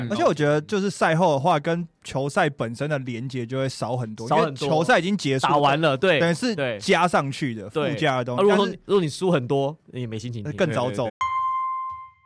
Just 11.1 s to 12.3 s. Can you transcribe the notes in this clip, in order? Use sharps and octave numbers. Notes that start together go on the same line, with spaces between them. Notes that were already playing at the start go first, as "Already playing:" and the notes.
C6